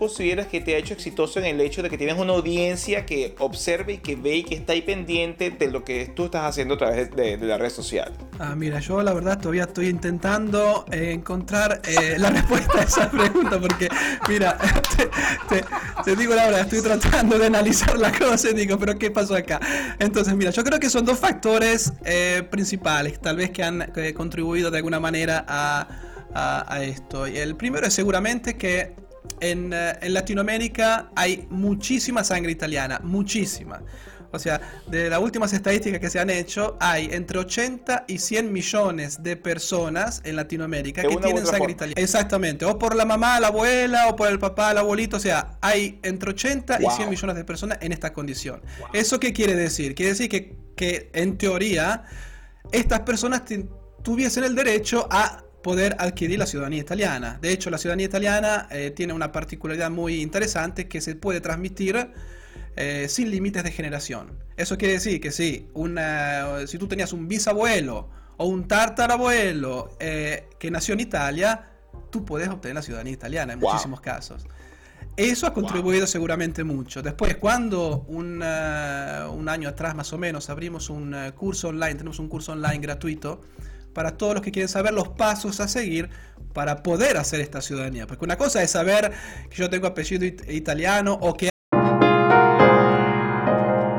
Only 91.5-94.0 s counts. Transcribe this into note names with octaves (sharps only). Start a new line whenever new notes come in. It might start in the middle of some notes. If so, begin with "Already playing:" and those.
C2 A#2 G#3 F4
F4 G#4
F#4 A#4
C2 A#2 G#3 G#4 C5
C2 A#2 G#3 C5 D#5
C5 D#5